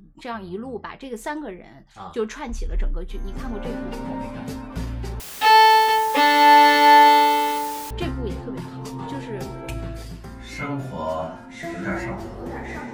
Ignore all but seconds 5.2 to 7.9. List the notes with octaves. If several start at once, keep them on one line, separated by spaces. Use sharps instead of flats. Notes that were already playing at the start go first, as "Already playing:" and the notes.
A4
D4 A4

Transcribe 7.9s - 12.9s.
也特别好，就是生活有点上头，